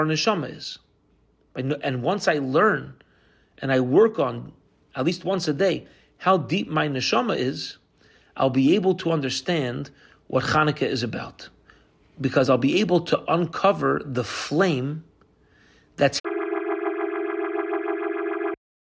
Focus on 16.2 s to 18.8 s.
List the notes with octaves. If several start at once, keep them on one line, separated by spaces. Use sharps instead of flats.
E4 F4 G4 G#4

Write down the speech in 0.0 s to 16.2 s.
neshama is. And once I learn and I work on, at least once a day, how deep my neshama is, I'll be able to understand what Hanukkah is about. Because I'll be able to uncover the flame that's